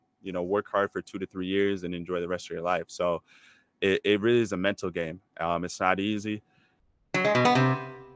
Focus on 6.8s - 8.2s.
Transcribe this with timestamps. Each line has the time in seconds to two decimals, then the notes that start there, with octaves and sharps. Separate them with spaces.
7.14 F#3
7.25 G#3
7.35 B2
7.45 B3
7.55 C3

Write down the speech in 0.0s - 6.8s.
you know, work hard for two to three years and enjoy the rest of your life. So it, it really is a mental game. Um, it's not easy.